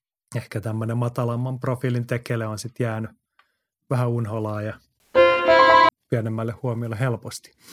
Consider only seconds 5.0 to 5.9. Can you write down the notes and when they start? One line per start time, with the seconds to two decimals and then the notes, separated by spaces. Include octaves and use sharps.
5.15 F4 C5
5.48 E4 E5
5.59 C6
5.70 B5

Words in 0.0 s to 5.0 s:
ehkä tämmöinen matalamman profiilin tekele on sitten jäänyt vähän unholaa ja